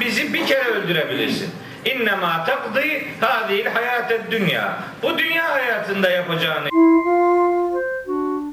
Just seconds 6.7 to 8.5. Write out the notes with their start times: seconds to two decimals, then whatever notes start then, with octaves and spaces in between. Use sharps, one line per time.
6.71 E4 C6
7.04 F4
7.73 C5
8.07 D4 F#4